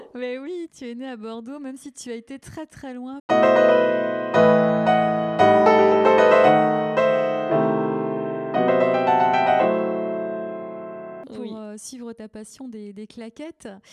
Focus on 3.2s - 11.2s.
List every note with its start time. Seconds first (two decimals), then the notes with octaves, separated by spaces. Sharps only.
3.29 B2 A3 E4 D#5 F#5
3.42 C5 E5
3.55 B4 D#5
3.68 B4 D#5
4.34 A2 E3 A3 E4 B4 D#5
4.86 D#5 F#5
5.39 A2 G3 D#4 D#5 F#5
5.66 A4
5.79 G4
5.92 A4
6.05 A4 C5
6.18 B4 D#5
6.31 C5 E5
6.44 D#3 A3 D#4 D#5 F#5
6.97 C5 E5
7.49 C3 D#3 A3 E4
8.54 C3 F#3 B3 D#5 F#5
8.68 C5 E5
8.80 C5 E5
8.94 E5 G5
9.07 F#5 A5
9.20 F#5 A5
9.33 E5 G5
9.46 D#5 F#5
9.59 F#3 A3 E4 C5 E5